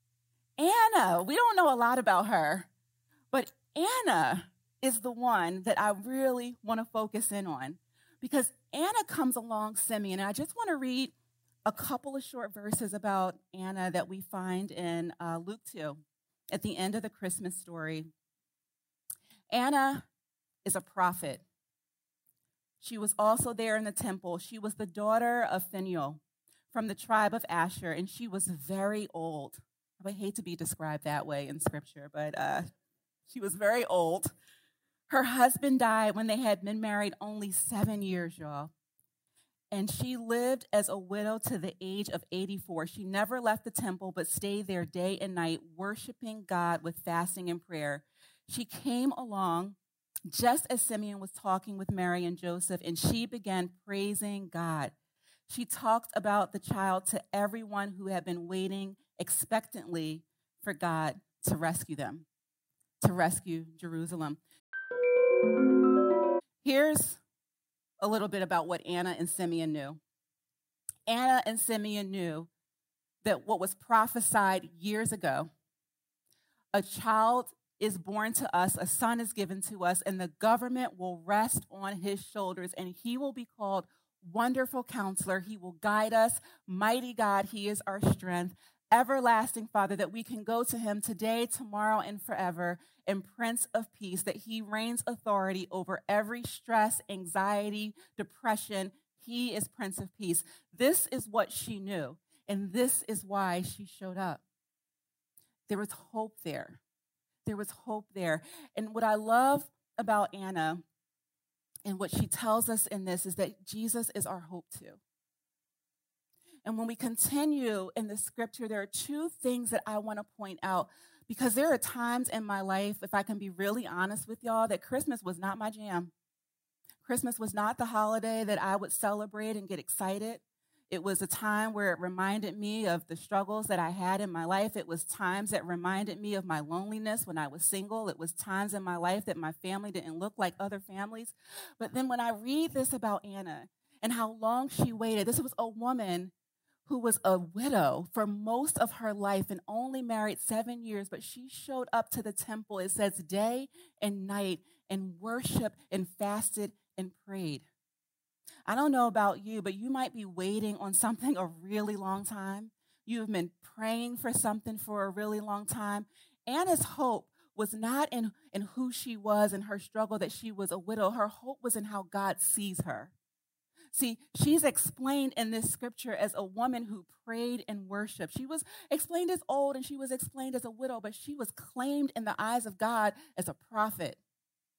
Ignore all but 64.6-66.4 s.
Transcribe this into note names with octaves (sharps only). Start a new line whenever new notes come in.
G6
B4
D7
C5
F#4
A3
C4
F#4
E6
D5
F4
C#5